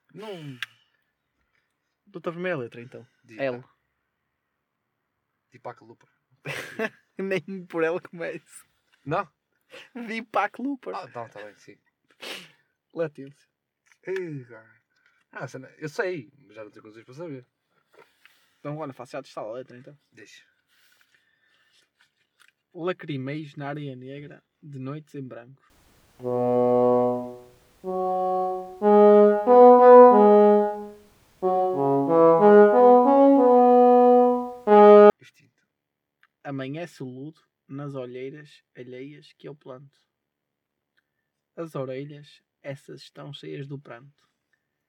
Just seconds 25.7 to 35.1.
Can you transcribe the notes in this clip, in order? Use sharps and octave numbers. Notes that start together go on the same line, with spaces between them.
B2
F#3
G#3
B3
B3
G#3
F#3
C#3
E3
G#3
B3
C#4
B3
G#3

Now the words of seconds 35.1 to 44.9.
Extinto. Amanhece o luto nas olheiras alheias que eu planto. As orelhas, essas estão cheias do pranto.